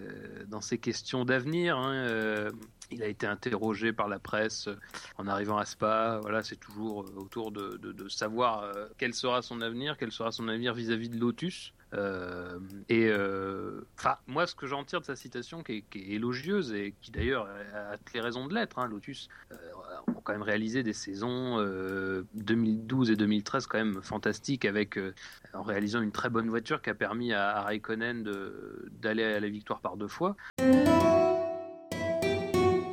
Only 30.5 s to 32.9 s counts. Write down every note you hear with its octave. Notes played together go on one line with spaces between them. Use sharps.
C4
D4
E4
F#4
E4
G4
F#4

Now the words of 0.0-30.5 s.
dans ces questions d'avenir. Hein, il a été interrogé par la presse en arrivant à Spa. Voilà, c'est toujours autour de, savoir quel sera son avenir, quel sera son avenir vis-à-vis de Lotus. Et enfin, moi, ce que j'en tire de sa citation, qui est, élogieuse et qui d'ailleurs a toutes les raisons de l'être, hein, Lotus, quand même réalisé des saisons 2012 et 2013 quand même fantastiques avec en réalisant une très bonne voiture qui a permis à, à Raikkonen d'aller à la victoire par deux fois.